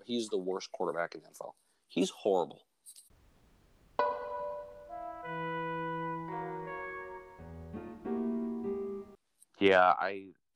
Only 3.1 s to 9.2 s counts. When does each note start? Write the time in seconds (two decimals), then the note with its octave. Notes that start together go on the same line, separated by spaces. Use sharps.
3.99 B4 D5
4.89 E4 F5
5.23 E3 B4
6.28 F#3 A#3
6.67 C#5
7.38 E2
7.73 A3 D#4 F4
8.04 A3 A#3 E4 F#4 G4 A#4
8.64 G#3 G4